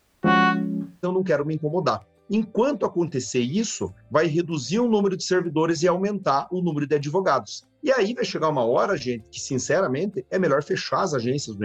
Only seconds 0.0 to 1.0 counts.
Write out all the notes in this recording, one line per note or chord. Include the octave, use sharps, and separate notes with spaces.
F3 G#3 C#4 F#4